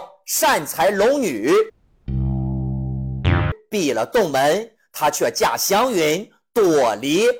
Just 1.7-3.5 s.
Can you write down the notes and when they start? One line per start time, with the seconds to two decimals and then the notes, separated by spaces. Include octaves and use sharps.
2.08 C2
3.25 F2 A2 D3 D4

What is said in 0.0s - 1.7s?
善财龙女